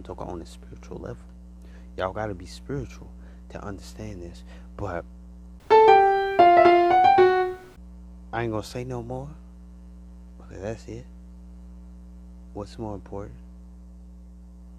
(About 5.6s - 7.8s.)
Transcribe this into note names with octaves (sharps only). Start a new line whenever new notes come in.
A4 A5
G4 G5
F4 F5
E5
F4 F5
F#5
G5
F#4 F#5